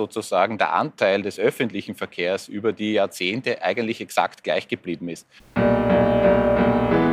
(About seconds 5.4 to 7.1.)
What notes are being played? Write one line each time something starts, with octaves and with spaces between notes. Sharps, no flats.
B1 A#2 G3
B1 A#2 G3
B1 A#2 G3
B1 A#2 G3
E3 G#3 B3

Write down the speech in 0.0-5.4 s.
sozusagen der Anteil des öffentlichen Verkehrs über die Jahrzehnte eigentlich exakt gleich geblieben ist.